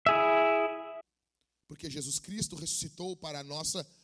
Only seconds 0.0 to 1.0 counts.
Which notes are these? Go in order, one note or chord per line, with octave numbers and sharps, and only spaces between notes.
E4 G#4 E5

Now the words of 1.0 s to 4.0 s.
Porque Jesus Cristo ressuscitou para a nossa